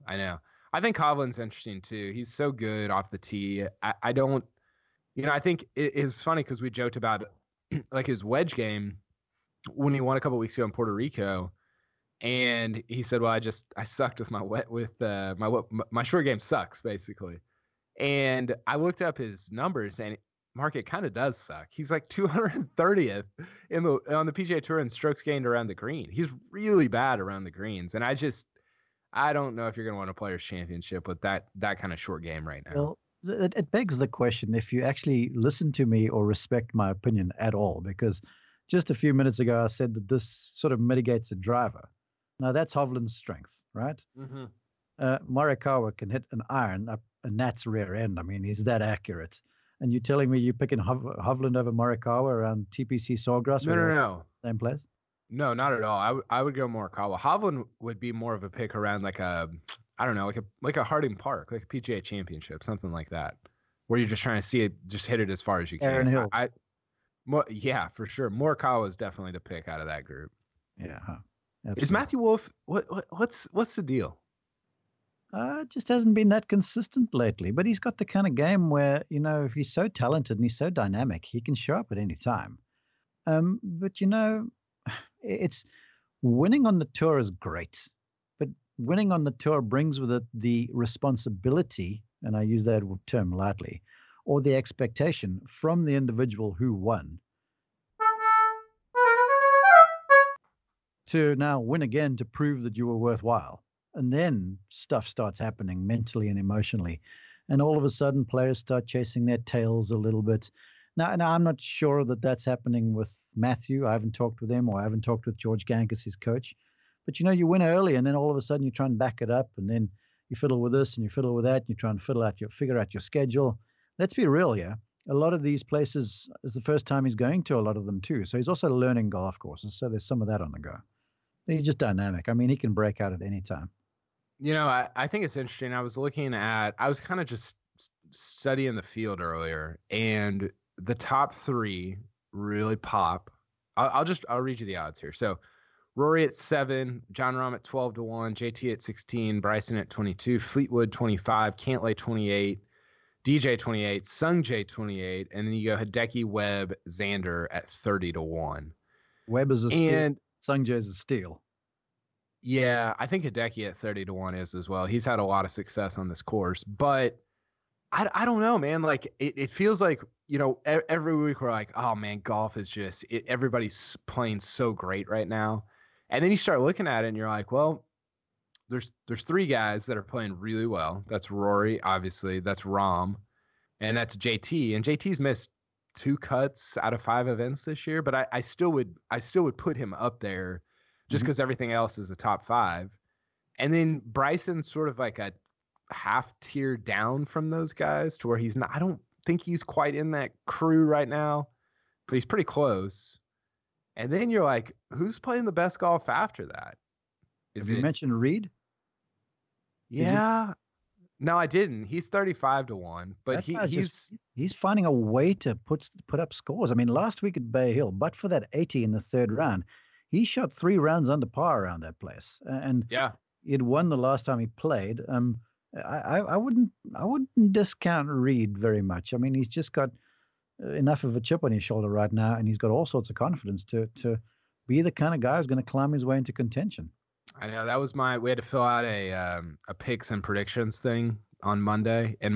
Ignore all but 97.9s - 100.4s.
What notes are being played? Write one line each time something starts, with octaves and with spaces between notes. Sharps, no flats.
A4
A4
B4
A#4
B4
C#5
C#5
C#5
G5
F5
E5
C#5